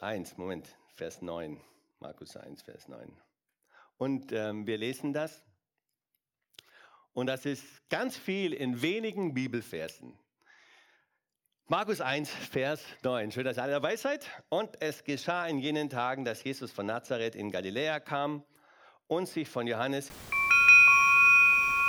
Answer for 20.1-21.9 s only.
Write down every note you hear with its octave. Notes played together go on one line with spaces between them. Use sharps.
C#6 D7
F6 D#7
F6 D#7
C#6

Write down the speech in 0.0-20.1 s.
1, Moment, Vers 9. Markus 1, Vers 9. Und ähm, wir lesen das. Und das ist ganz viel in wenigen Bibelversen. Markus 1, Vers 9. Schön, dass ihr alle dabei seid. Und es geschah in jenen Tagen, dass Jesus von Nazareth in Galiläa kam und sich von Johannes